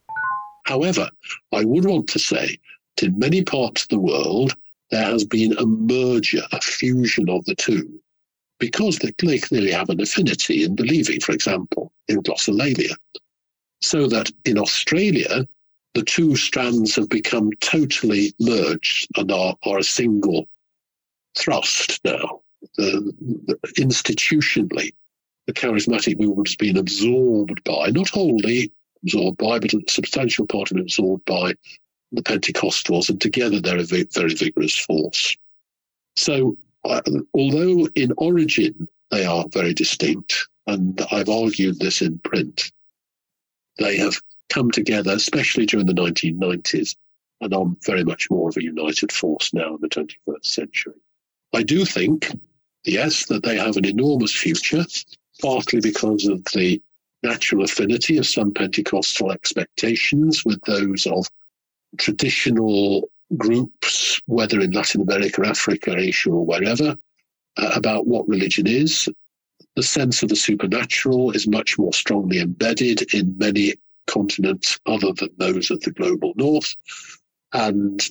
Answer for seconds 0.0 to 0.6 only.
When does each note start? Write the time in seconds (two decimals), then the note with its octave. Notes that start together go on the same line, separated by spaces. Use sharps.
0.09 A5
0.16 F#6
0.23 C6
0.31 G#5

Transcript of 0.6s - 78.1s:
However, I would want to say that in many parts of the world, there has been a merger, a fusion of the two, because they, they clearly have an affinity in believing, for example, in glossolalia. So that in Australia, the two strands have become totally merged and are, are a single thrust now. The, the, institutionally, the charismatic movement has been absorbed by, not wholly absorbed by, but a substantial part of it absorbed by the Pentecostals, and together they're a very vigorous force. So, uh, although in origin they are very distinct, and I've argued this in print, they have come together, especially during the 1990s, and are very much more of a united force now in the 21st century. I do think, yes, that they have an enormous future, partly because of the natural affinity of some Pentecostal expectations with those of traditional groups, whether in Latin America, Africa, Asia, or wherever, uh, about what religion is. The sense of the supernatural is much more strongly embedded in many continents other than those of the global north. And